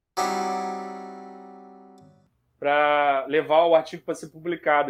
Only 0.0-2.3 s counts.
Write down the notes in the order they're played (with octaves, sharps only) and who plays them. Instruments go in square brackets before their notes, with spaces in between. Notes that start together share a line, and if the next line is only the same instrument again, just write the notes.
[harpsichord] F#3 G3 C4 D#4 E4 G4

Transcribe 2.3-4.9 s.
para levar o artigo para ser publicado.